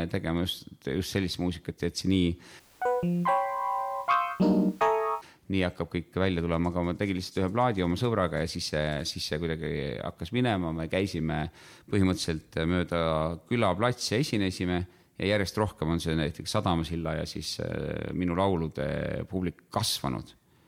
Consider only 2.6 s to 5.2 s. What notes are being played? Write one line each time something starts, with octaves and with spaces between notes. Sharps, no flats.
B4 F#5
F3
C#5 G5 B5 C6
F5 C6 C#6 D#6 E6 G6
F#3 G3 A#3 D4 D#4 A#4
A4 E5 G#5 A#5 C#6 D#6